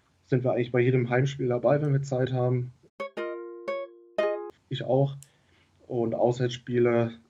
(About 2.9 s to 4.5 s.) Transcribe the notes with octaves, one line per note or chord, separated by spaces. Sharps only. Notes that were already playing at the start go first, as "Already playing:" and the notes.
C#5
F4 A#4 D#5
C#5
F4 G#4 D#5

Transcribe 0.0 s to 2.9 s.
sind wir eigentlich bei jedem Heimspiel dabei, wenn wir Zeit haben.